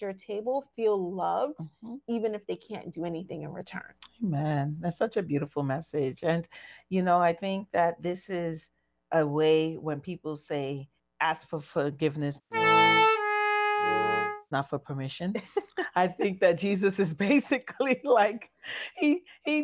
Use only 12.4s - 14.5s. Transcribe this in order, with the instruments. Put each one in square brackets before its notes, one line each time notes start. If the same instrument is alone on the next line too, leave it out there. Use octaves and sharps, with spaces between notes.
[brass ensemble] A2 E3 A4
G#4
A2 F#3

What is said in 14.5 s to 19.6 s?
not for permission. I think that Jesus is basically like, he he